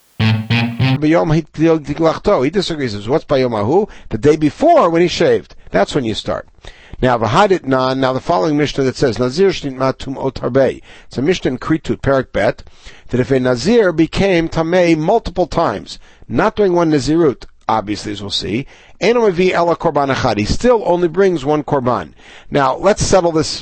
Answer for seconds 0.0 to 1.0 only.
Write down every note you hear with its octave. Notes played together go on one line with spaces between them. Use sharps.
A2
A#2
C3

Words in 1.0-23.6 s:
tiglachto. He disagrees. What's bayom hahu? The day before when he shaved. That's when you start. Now, v'hadit nan. Now, the following Mishnah that says Nazir shnit tum otarbei. It's a Mishnah in Kritut Perak Bet that if a Nazir became tamei multiple times, not doing one Nazirut, obviously, as we'll see, Enomavi ela korban achad. He still only brings one korban. Now, let's settle this